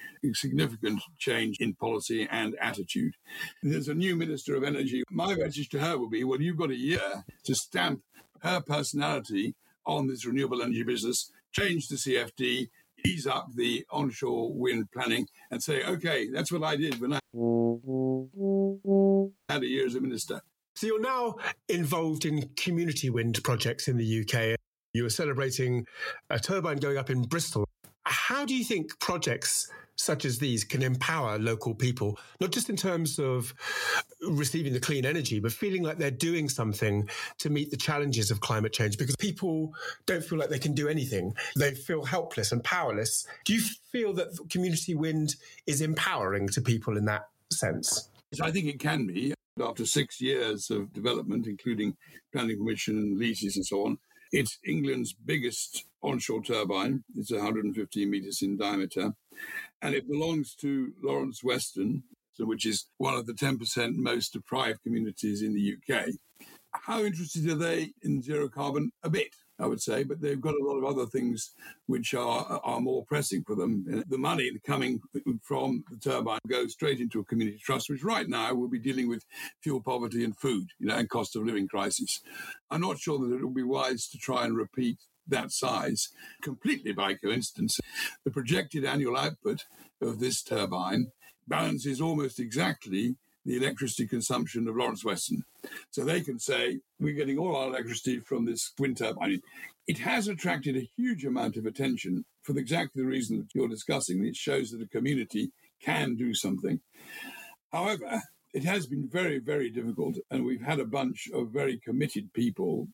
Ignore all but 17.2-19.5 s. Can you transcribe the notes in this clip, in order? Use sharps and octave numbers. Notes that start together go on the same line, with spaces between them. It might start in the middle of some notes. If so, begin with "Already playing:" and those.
A#2
C3
G3
G3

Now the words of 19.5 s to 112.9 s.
had a year as a minister. So you're now involved in community wind projects in the UK. You were celebrating a turbine going up in Bristol. How do you think projects such as these can empower local people, not just in terms of receiving the clean energy, but feeling like they're doing something to meet the challenges of climate change because people don't feel like they can do anything. They feel helpless and powerless. Do you feel that community wind is empowering to people in that sense? I think it can be. After six years of development, including planning permission, and leases, and so on, it's England's biggest onshore turbine. It's 115 meters in diameter, and it belongs to Lawrence Weston, which is one of the 10% most deprived communities in the UK. How interested are they in zero carbon? A bit. I would say, but they've got a lot of other things which are are more pressing for them. Uh, the money coming from the turbine goes straight into a community trust, which right now will be dealing with fuel poverty and food, you know, and cost of living crisis. I'm not sure that it will be wise to try and repeat that size completely by coincidence. The projected annual output of this turbine balances almost exactly the electricity consumption of Lawrence Weston. So they can say, we're getting all our electricity from this wind turbine. It has attracted a huge amount of attention for exactly the reason that you're discussing. It shows that a community can do something. However, it has been very, very difficult, and we've had a bunch of very committed people